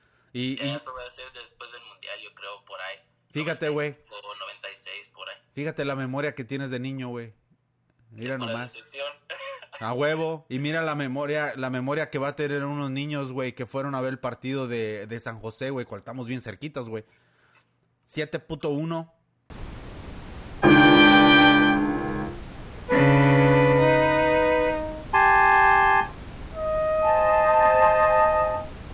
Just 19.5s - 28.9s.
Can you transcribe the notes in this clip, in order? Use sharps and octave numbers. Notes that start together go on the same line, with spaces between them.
C#2 D#3 D4 B4 D5 G5
C#3 D4 B4
D#4
G4 G#5 A5 C6
D#5
C5 G#5 A5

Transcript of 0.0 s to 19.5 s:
Y, Eso va a ser después del Mundial, yo creo, por ahí. Fíjate, güey. O 96, por ahí. Fíjate la memoria que tienes de niño, güey. Mira nomás. A huevo. Y mira la memoria, la memoria que va a tener unos niños, güey, que fueron a ver el partido de, de San José, güey, cual estamos bien cerquitas, güey. 7.1.